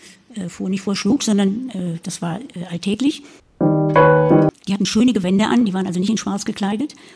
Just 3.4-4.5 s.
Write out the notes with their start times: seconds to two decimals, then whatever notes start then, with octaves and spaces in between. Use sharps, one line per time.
3.61 D#3 G3
3.96 D#2 B4 C#5
4.30 D#3 G3